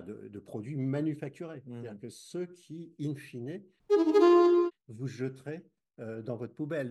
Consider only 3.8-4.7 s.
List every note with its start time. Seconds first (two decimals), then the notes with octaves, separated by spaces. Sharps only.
3.90 G#4
3.97 E4
4.05 D#4
4.13 G#4
4.20 F4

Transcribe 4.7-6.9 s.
vous jeterez dans votre poubelle.